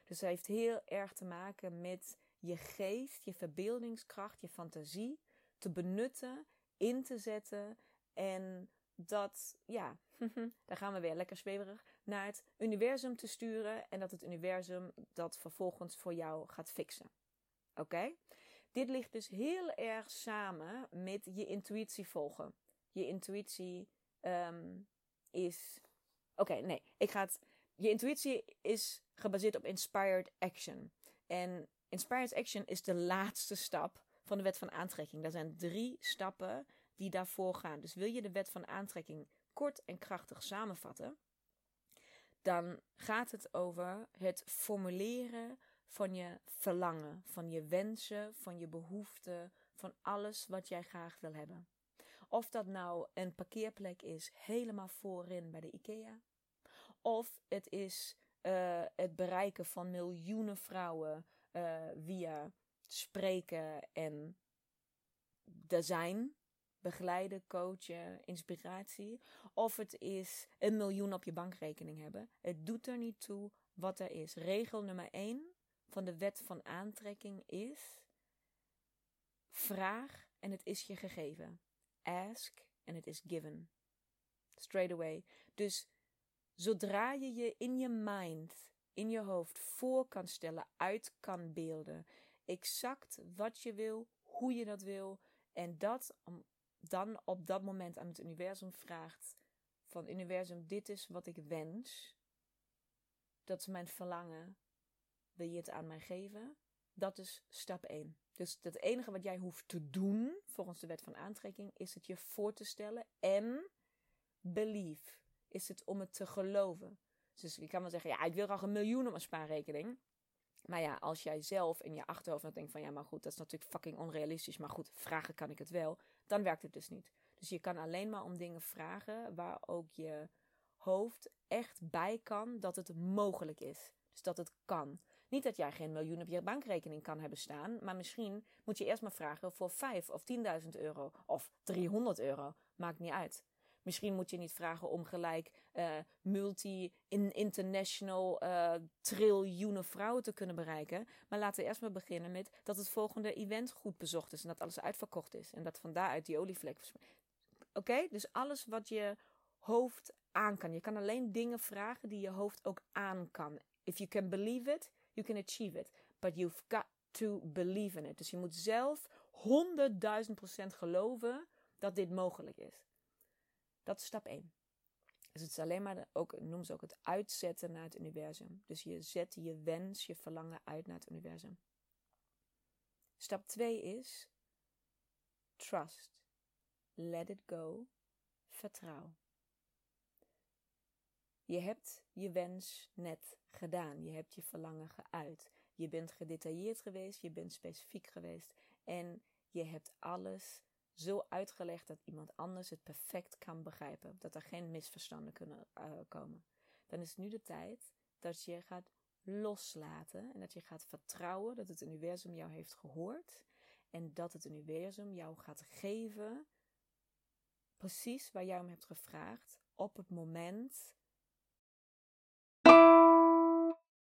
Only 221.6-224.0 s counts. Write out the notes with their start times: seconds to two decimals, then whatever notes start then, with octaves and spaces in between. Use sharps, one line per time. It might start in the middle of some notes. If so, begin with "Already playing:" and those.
222.66 E4 D6